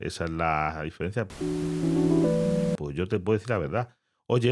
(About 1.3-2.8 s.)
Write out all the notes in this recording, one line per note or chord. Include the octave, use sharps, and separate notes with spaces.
E3 D4 F#4
E3
E3 C#4 E4
D4 F#4
E3
E4 G4
A3 B4 D5
F#3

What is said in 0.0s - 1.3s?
Esa es la diferencia.